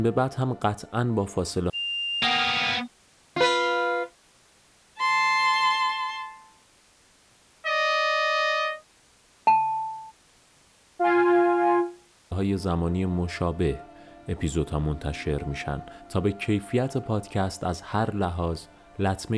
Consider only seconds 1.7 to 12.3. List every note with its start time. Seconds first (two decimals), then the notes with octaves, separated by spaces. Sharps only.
1.74 F7
2.23 A#3 B3 F#5 G5 D#6
3.36 F4 B4
5.00 A5 C6
7.67 D5 D#5
9.47 A5
10.99 F4 G#5